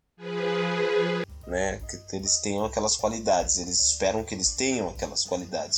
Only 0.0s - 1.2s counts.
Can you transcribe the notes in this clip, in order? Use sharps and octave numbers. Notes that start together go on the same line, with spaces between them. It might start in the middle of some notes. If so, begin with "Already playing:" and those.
F3 G#4 B4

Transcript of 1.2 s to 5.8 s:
né? Que eles tenham aquelas qualidades, eles esperam que eles tenham aquelas qualidades.